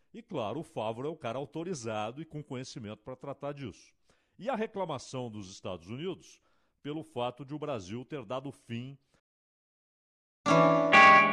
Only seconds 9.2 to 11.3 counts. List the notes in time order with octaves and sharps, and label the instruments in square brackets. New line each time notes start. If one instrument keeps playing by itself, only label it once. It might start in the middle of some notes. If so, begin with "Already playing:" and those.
[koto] E3 C#4 D4
[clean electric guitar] G#3 G4 C#5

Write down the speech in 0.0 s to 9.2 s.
e claro, o Fávaro é o cara autorizado e com conhecimento para tratar disso. E a reclamação dos Estados Unidos pelo fato de o Brasil ter dado fim